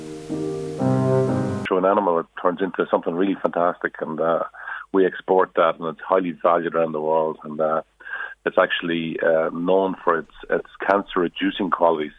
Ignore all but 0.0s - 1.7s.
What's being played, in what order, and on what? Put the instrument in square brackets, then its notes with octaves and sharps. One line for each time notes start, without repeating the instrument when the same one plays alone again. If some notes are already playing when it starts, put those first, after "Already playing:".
Already playing: [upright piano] D#3 A#3 D#4 G4
D#3 A#3 D#4 G4
[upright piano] G#2 G3 C4 [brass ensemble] C3
[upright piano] G#2 G3 C4